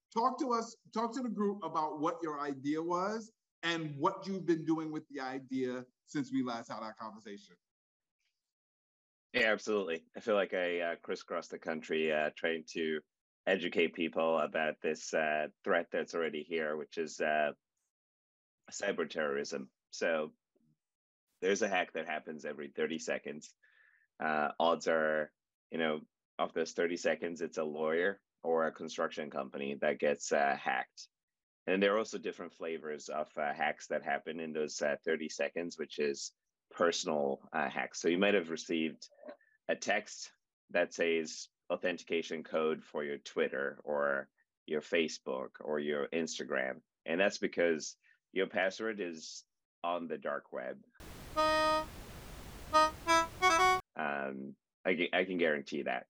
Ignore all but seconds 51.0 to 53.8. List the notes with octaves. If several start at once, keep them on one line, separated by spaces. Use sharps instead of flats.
D#4
D#4
E4
F#4
E4
F#4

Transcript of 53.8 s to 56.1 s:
Um, I, I can guarantee that.